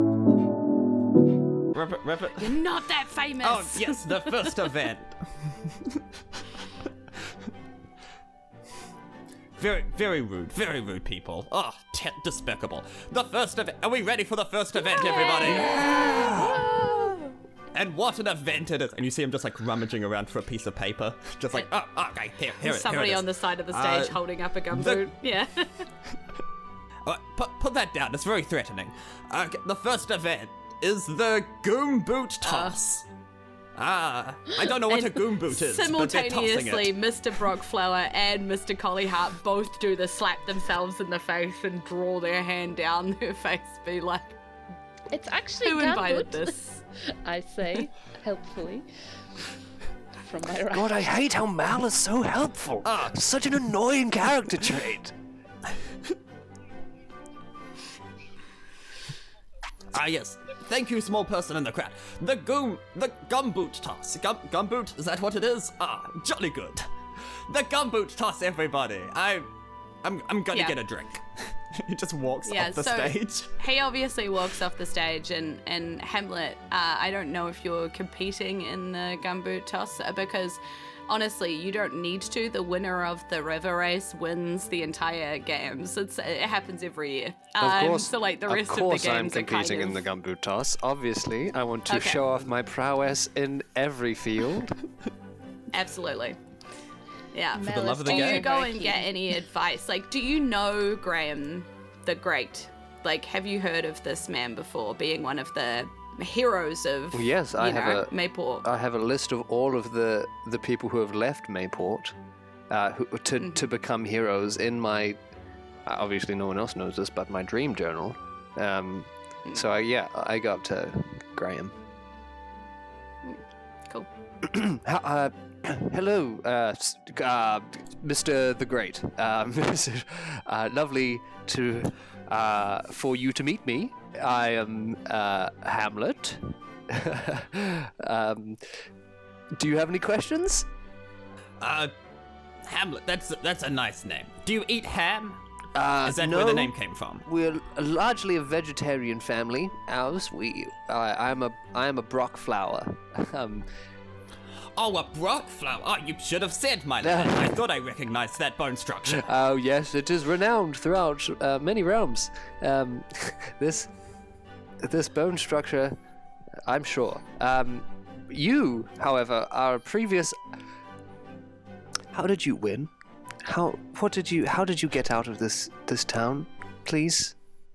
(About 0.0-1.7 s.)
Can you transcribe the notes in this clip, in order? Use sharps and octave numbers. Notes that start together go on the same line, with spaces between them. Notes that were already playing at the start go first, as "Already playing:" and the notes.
Already playing: A2 C#4 E4
B2 G#3 D4
D3 F#3 B3 E4